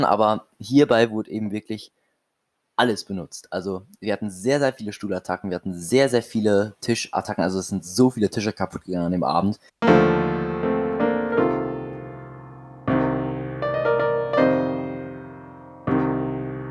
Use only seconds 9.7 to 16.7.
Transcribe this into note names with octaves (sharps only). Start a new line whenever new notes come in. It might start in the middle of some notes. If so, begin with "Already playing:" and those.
A#3
D#2 D3 F3 A3
A3 C4
A#3 D4
A#4
C2 C3 D#3 F4 A4
C2 C3 D#3
D5
D#5
A#4 D5
A#4 D5
D5
F2 C3 D#3 C5 D#5
C2 C3 D#3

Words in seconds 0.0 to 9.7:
aber hierbei wurde eben wirklich alles benutzt. Also wir hatten sehr, sehr viele Stuhlattacken, wir hatten sehr, sehr viele Tischattacken. Also es sind so viele Tische kaputt gegangen an dem Abend.